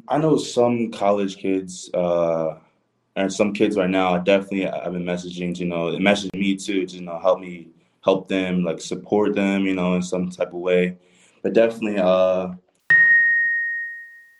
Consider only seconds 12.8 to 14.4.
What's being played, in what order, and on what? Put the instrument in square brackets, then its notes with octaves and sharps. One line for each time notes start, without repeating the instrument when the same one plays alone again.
[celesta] A#6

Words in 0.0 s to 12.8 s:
I know some college kids, uh, and some kids right now. Definitely, I've been messaging. You know, message me too. To, you know, help me help them, like support them. You know, in some type of way. But definitely, uh,